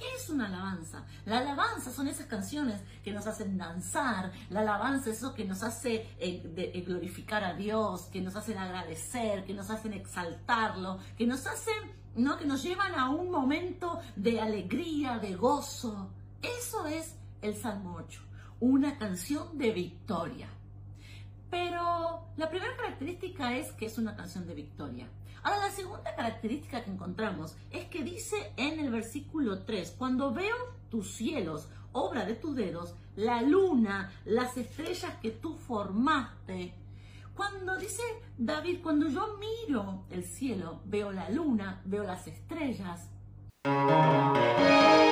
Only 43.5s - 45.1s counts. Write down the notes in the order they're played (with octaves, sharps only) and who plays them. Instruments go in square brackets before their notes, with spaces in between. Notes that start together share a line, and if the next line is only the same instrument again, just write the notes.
[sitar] C#3
D#3
C3
C#3
A#2
[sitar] F#2 [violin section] D#4 A#4 D#5 G#5
[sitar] G#2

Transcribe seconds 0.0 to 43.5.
es una alabanza? La alabanza son esas canciones que nos hacen danzar, la alabanza es eso que nos hace eh, eh, glorificar a Dios, que nos hacen agradecer, que nos hacen exaltarlo, que nos hacen, ¿no? Que nos llevan a un momento de alegría, de gozo. Eso es el Salmo 8, una canción de victoria. Pero la primera característica es que es una canción de victoria. Ahora, la segunda característica que encontramos es que dice en el versículo 3, cuando veo tus cielos, obra de tus dedos, la luna, las estrellas que tú formaste, cuando dice David, cuando yo miro el cielo, veo la luna, veo las estrellas,